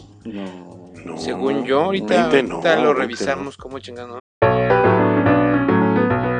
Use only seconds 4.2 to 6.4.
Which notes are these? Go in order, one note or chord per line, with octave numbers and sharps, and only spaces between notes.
B1 A4 C#5
G4 B4
A2 F#3 A3
B3 D4
C#4
B1 B3 D4
C#4
A2 F#3 A3
C#4
B3
B1
B3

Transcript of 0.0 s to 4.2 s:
No. No, Según yo, ahorita, 20 no, ahorita lo 20 revisamos cómo chingando.